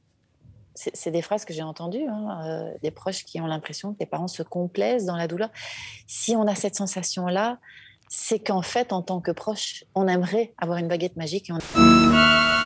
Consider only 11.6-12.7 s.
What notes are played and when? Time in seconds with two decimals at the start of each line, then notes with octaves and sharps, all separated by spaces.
11.73 D#2 F#3 E4 E6
12.11 E5 C#6 F6 F#6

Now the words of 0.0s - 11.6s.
c'est des phrases que j'ai entendues, hein, euh, des proches qui ont l'impression que les parents se complaisent dans la douleur, si on a cette sensation-là, c'est qu'en fait, en tant que proche, on aimerait avoir une baguette magique et on